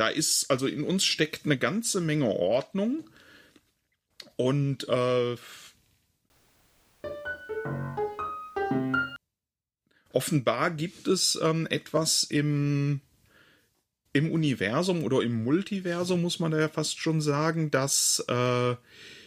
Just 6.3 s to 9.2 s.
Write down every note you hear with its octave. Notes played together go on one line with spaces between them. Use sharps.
D5
F#6
A4
F#1
G#4
D#6
G4
C3
F6